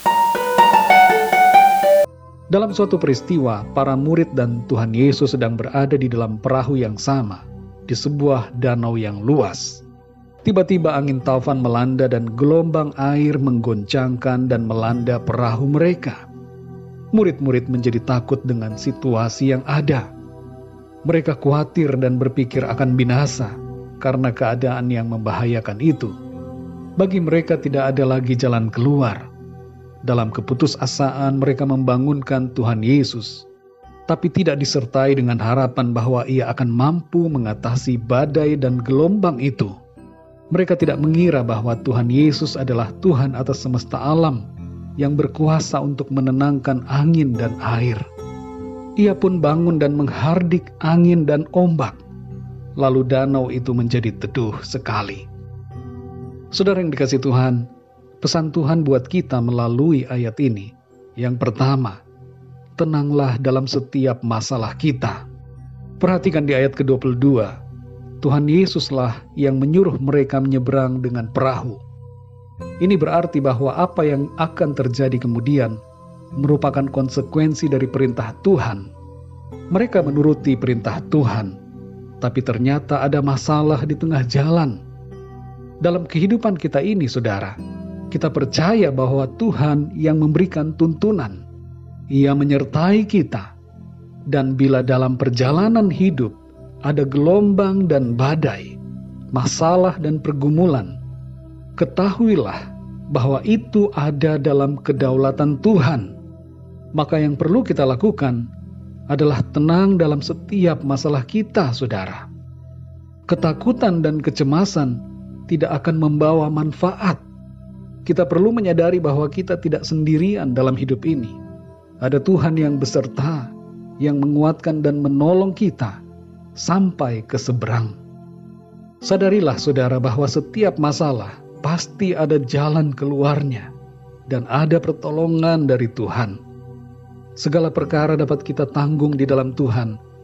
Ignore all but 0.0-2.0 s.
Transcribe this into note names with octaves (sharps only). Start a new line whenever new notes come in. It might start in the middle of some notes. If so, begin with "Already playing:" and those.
A#5
B4
A#5
A5
F#5
A4
F#5
G5
D5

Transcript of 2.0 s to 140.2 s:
Dalam suatu peristiwa, para murid dan Tuhan Yesus sedang berada di dalam perahu yang sama, di sebuah danau yang luas. Tiba-tiba angin taufan melanda dan gelombang air menggoncangkan dan melanda perahu mereka. Murid-murid menjadi takut dengan situasi yang ada. Mereka khawatir dan berpikir akan binasa karena keadaan yang membahayakan itu. Bagi mereka tidak ada lagi jalan keluar. Dalam keputusasaan mereka membangunkan Tuhan Yesus, tapi tidak disertai dengan harapan bahwa ia akan mampu mengatasi badai dan gelombang itu. Mereka tidak mengira bahwa Tuhan Yesus adalah Tuhan atas semesta alam yang berkuasa untuk menenangkan angin dan air. Ia pun bangun dan menghardik angin dan ombak. Lalu danau itu menjadi teduh sekali. Saudara yang dikasih Tuhan, pesan Tuhan buat kita melalui ayat ini. Yang pertama, tenanglah dalam setiap masalah kita. Perhatikan di ayat ke-22, Tuhan Yesuslah yang menyuruh mereka menyeberang dengan perahu. Ini berarti bahwa apa yang akan terjadi kemudian merupakan konsekuensi dari perintah Tuhan. Mereka menuruti perintah Tuhan, tapi ternyata ada masalah di tengah jalan dalam kehidupan kita ini, saudara, kita percaya bahwa Tuhan yang memberikan tuntunan, Ia menyertai kita, dan bila dalam perjalanan hidup ada gelombang dan badai, masalah dan pergumulan, ketahuilah bahwa itu ada dalam kedaulatan Tuhan. Maka, yang perlu kita lakukan adalah tenang dalam setiap masalah kita, saudara. Ketakutan dan kecemasan tidak akan membawa manfaat. Kita perlu menyadari bahwa kita tidak sendirian dalam hidup ini. Ada Tuhan yang beserta, yang menguatkan dan menolong kita sampai ke seberang. Sadarilah saudara bahwa setiap masalah pasti ada jalan keluarnya dan ada pertolongan dari Tuhan. Segala perkara dapat kita tanggung di dalam Tuhan